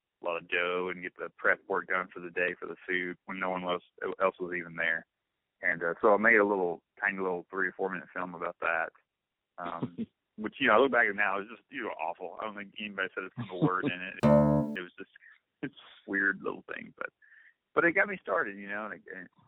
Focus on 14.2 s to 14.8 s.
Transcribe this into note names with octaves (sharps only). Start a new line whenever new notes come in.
D2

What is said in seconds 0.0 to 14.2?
a lot of dough and get the prep work done for the day for the food when no one else else was even there. And uh, so I made a little tiny little three or four minute film about that. Um which, you know, I look back at now, it was just, you know, awful. I don't think anybody said a single word in it.